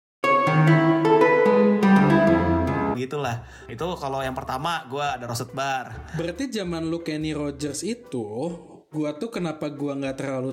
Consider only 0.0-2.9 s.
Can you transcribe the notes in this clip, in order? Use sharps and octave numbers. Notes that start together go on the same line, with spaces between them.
C#5
D#3
E4
A4
B4
G#3
G3
D2
E4
F2
C#2